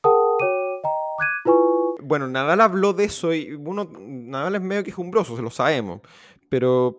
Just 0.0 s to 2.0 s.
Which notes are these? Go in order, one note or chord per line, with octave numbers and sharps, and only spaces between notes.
G#4 A#4 F#5 G5 A5 D#6
F#4 C#5 G5 D6 D#7
D#5 G5 A#5
D6 F#6 G#6 D#7
E4 F4 B4 G#5 C#6